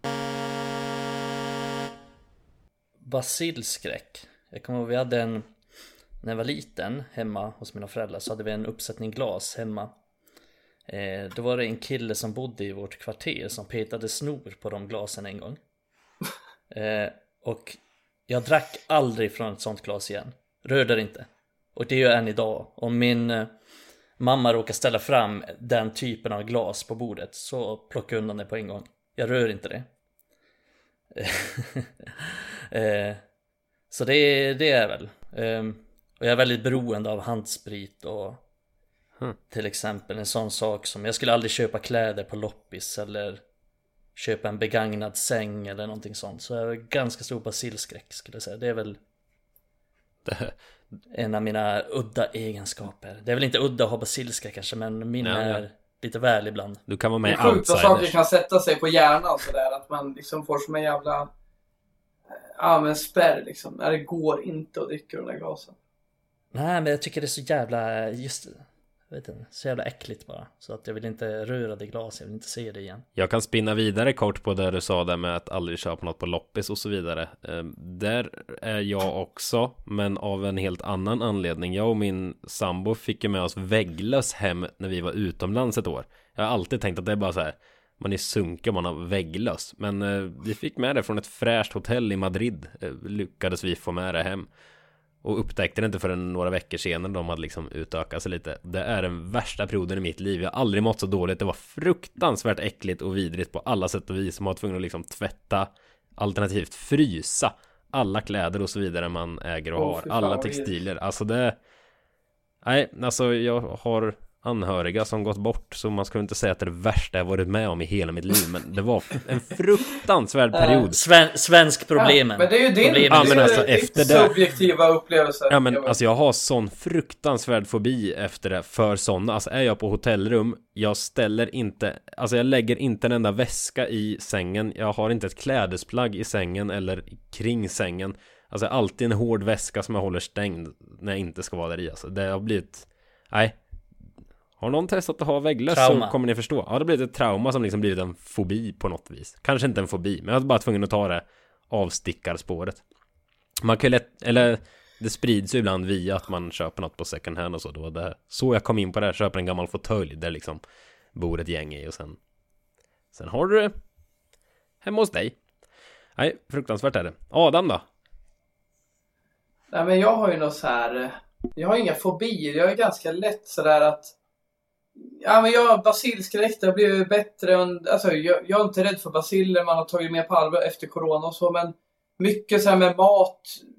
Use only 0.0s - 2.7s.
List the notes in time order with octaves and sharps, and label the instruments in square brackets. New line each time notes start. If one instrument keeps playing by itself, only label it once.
[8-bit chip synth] C#3 A#3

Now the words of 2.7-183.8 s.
basilskräck. Jag kommer ihåg vi hade en, när jag var liten hemma hos mina föräldrar så hade vi en uppsättning glas hemma. Eh, då var det en kille som bodde i vårt kvarter som petade snor på de glasen en gång. Eh, och jag drack aldrig från ett sånt glas igen. Rörde det inte. Och det gör jag än idag. Om min eh, mamma råkar ställa fram den typen av glas på bordet så plockar jag undan det på en gång. Jag rör inte det. eh, så det, det är väl. Eh, och jag är väldigt beroende av handsprit och Hmm. till exempel en sån sak som jag skulle aldrig köpa kläder på loppis eller köpa en begagnad säng eller någonting sånt. Så jag har ganska stor basilskräck skulle jag säga. Det är väl Det, en av mina udda egenskaper. Det är väl inte udda att ha basilskräck kanske men min ja. är lite väl ibland. du kan vara Det med är i sjukt vad saker Outsiders. kan sätta sig på hjärnan sådär. Att att man liksom får som en jävla... eh, Ja men spärr liksom. Nej, det går inte att dricka de där glasen. Nej men jag tycker det är så jävla, just jag vet inte, så jävla äckligt bara. Så att jag vill inte röra det glaset, jag vill inte se det igen. Jag kan spinna vidare kort på det du sa där med att aldrig köpa något på loppis och så vidare. Ehm, där är jag också, men av en helt annan anledning. Jag och min sambo fick ju med oss vägglöss hem när vi var utomlands ett år. Jag har alltid tänkt att det är bara så här. Man är sunkig om man har vägglöss. Men eh, vi fick med det från ett fräscht hotell i Madrid. Eh, lyckades vi få med det hem. Och upptäckte det inte förrän några veckor senare de hade liksom utökat sig lite. Det är den värsta perioden i mitt liv. Jag har aldrig mått så dåligt. Det var fruktansvärt äckligt och vidrigt på alla sätt och vis. Man var tvungen att liksom tvätta Alternativt frysa Alla kläder och så vidare man äger och Åh, har. Alla textilier. Alltså det Nej, alltså jag har anhöriga som gått bort Så man ska inte säga att det är det värsta jag varit med om i hela mitt liv Men det var en fruktansvärd period. Sven, svensk problemen. Ja, men det är ju din, Problemen. Ja, det men alltså, efter det- subjektiva upplevelse. Ja men Jag alltså jag har sån fruktansvärd fobi efter det för sådana Alltså är jag på hotellrum Jag ställer inte Alltså jag lägger inte en enda väska i sängen. Jag har inte ett klädesplagg i sängen eller kring sängen. Alltså alltid en hård väska som jag håller stängd När jag inte ska vara där i alltså. Det har blivit Nej Har någon testat att ha vägglöss så Trauma. kommer ni förstå Ja det blivit ett trauma som liksom blivit en fobi på något vis Kanske inte en fobi men jag var bara tvungen att ta det Avstickarspåret Man kan ju lätt, eller det sprids ju ibland via att man köper något på second hand och så. Då det så jag kom in på det här, köper en gammal fåtölj där liksom bor ett gäng i och sen Sen har du det hemma hos dig. Nej, fruktansvärt är det. Adam då? Nej men jag har ju något så här. eh, Jag har inga fobier. Jag är ganska lätt sådär att. Ja men jag basilskräck. Det har blivit bättre. än- Alltså jag, jag är inte rädd för basiller. Man har tagit mer på allvar efter corona och så. Men mycket så här med mat.